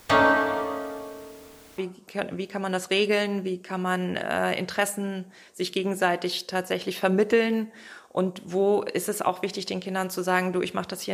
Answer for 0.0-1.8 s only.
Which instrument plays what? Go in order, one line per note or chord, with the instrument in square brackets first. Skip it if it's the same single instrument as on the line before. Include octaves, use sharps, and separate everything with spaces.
[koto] A3 A#3 C#4 D#4 D5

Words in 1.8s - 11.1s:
Wie, wie kann man das regeln? Wie kann man äh, Interessen sich gegenseitig tatsächlich vermitteln? Und wo ist es auch wichtig, den Kindern zu sagen, du, ich mache das hier